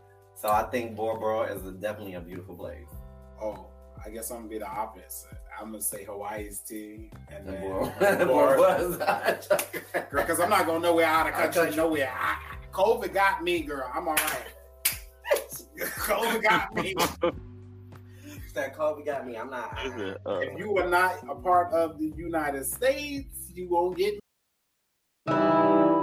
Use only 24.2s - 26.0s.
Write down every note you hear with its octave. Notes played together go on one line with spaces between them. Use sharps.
G2 E3 G3 D#4 E4